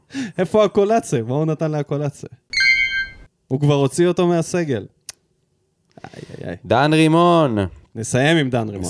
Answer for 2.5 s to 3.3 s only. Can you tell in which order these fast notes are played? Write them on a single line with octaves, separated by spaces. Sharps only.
C#7 C7 G6